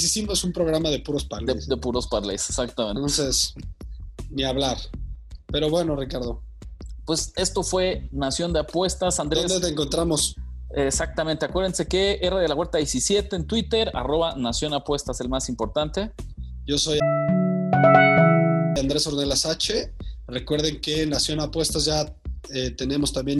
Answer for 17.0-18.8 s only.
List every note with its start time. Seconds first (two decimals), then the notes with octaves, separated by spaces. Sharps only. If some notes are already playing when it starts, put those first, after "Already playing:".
Already playing: D3 D4 E5
17.28 F#3
17.73 C#3 F#5
17.84 E5
17.95 F#5
18.17 E3 E5